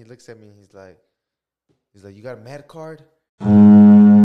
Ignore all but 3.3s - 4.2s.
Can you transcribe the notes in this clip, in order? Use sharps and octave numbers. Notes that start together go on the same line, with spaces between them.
G#2